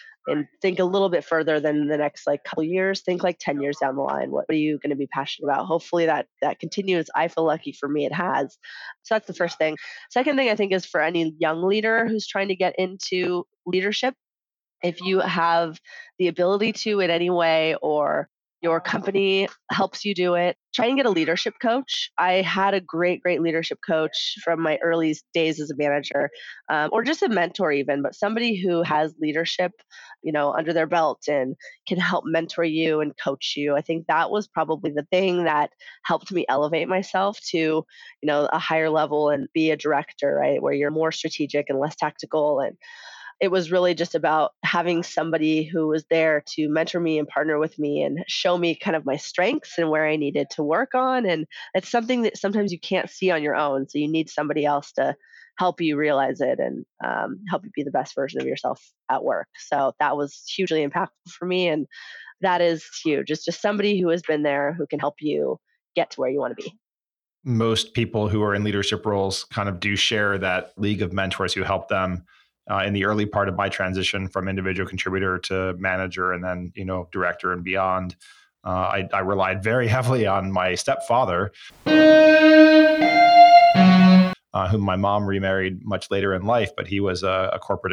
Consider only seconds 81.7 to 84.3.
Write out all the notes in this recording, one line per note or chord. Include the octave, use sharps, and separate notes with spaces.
D#4
F5
F#3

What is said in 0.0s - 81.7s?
And think a little bit further than the next like couple years think like 10 years down the line what are you going to be passionate about? Hopefully that that continues. I feel lucky for me it has. So that's the first thing. Second thing i think is for any young leader who's trying to get into leadership if you have the ability to in any way or your company helps you do it. Try and get a leadership coach. I had a great, great leadership coach from my early days as a manager, um, or just a mentor, even, but somebody who has leadership, you know, under their belt and can help mentor you and coach you. I think that was probably the thing that helped me elevate myself to, you know, a higher level and be a director, right, where you're more strategic and less tactical and it was really just about having somebody who was there to mentor me and partner with me and show me kind of my strengths and where I needed to work on. And it's something that sometimes you can't see on your own. So you need somebody else to help you realize it and um, help you be the best version of yourself at work. So that was hugely impactful for me. And that is huge. It's just somebody who has been there who can help you get to where you want to be most people who are in leadership roles kind of do share that league of mentors who help them uh, in the early part of my transition from individual contributor to manager and then you know director and beyond uh, I, I, relied very heavily on my stepfather